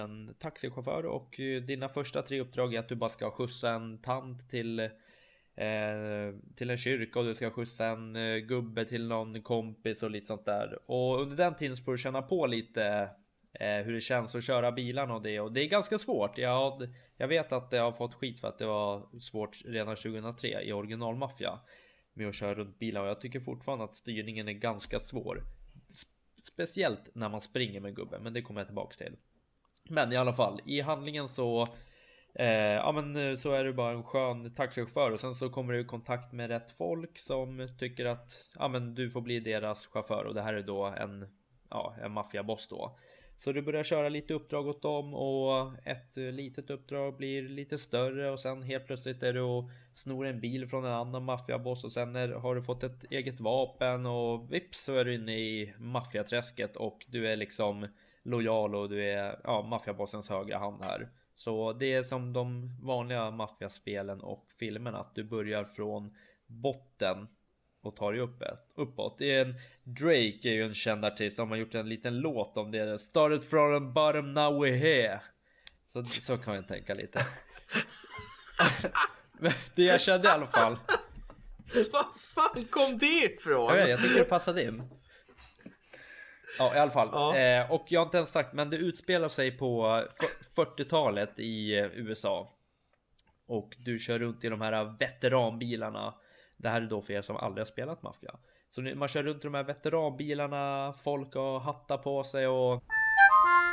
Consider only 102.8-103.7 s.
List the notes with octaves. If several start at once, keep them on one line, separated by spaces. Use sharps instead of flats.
A5
G5
D#5 C6
F4